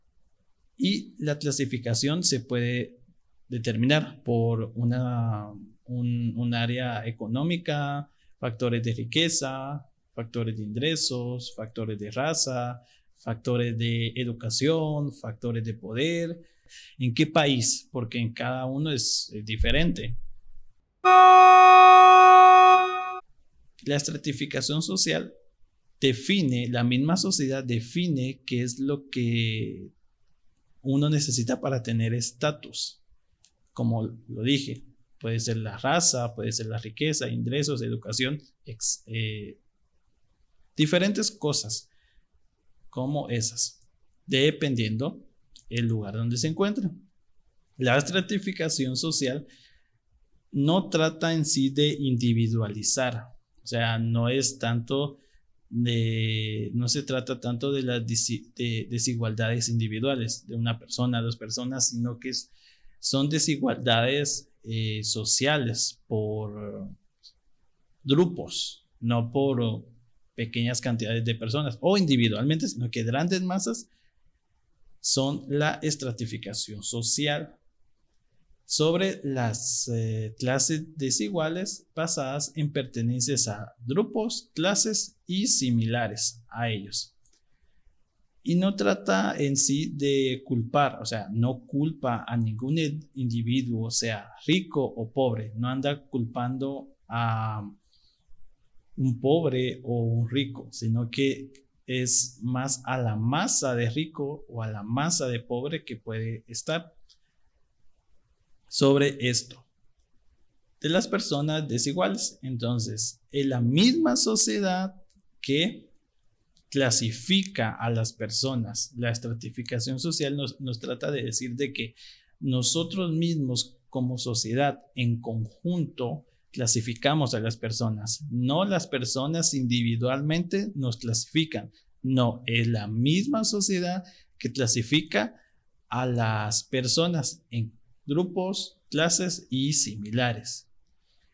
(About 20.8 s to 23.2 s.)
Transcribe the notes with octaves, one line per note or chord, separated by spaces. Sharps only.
F#4 D#6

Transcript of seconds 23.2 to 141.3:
La estratificación social define, la misma sociedad define qué es lo que uno necesita para tener estatus. Como lo dije, puede ser la raza, puede ser la riqueza, ingresos, educación, eh, diferentes cosas como esas, dependiendo el lugar donde se encuentra. La estratificación social no trata en sí de individualizar, o sea, no es tanto no se trata tanto de las desigualdades individuales de una persona, dos personas, sino que son desigualdades eh, sociales por grupos, no por pequeñas cantidades de personas o individualmente, sino que grandes masas son la estratificación social sobre las eh, clases desiguales basadas en pertenencias a grupos, clases y similares a ellos. y no trata en sí de culpar, o sea, no culpa a ningún individuo, sea rico o pobre, no anda culpando a un pobre o un rico, sino que es más a la masa de rico o a la masa de pobre que puede estar sobre esto de las personas desiguales. Entonces, en la misma sociedad que clasifica a las personas. La estratificación social nos, nos trata de decir de que nosotros mismos como sociedad en conjunto clasificamos a las personas, no las personas individualmente nos clasifican, no, es la misma sociedad que clasifica a las personas en grupos, clases y similares.